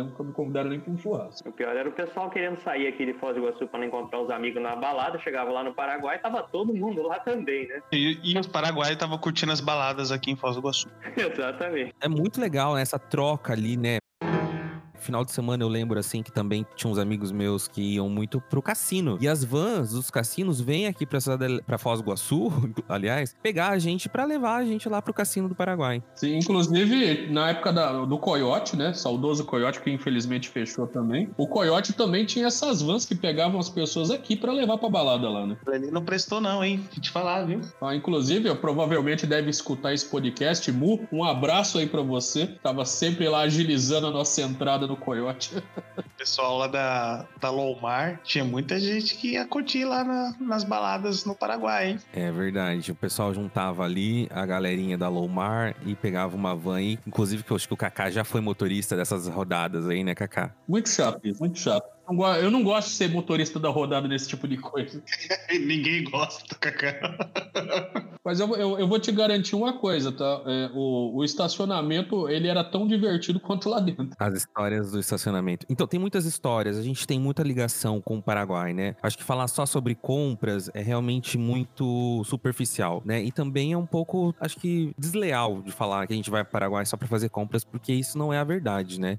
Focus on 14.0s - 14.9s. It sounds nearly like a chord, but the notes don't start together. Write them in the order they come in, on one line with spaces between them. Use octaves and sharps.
E3 G#2 E2 B2 D#3